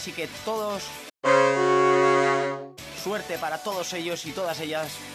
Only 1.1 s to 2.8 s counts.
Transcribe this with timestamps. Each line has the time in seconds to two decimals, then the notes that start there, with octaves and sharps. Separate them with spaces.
1.25 C#3 C5
1.57 F#4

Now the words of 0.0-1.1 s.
Así que todos,